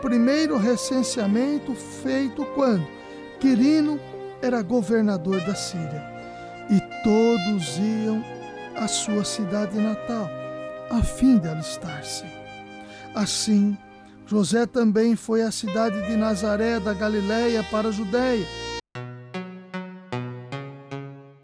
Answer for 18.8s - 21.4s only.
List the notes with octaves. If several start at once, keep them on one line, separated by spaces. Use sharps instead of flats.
B2
F#3
F#3
B2
C#3
C#3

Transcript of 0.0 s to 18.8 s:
primeiro recenseamento feito quando Quirino era governador da Síria. E todos iam à sua cidade natal, a fim de alistar-se. Assim, José também foi à cidade de Nazaré da Galiléia para a Judéia,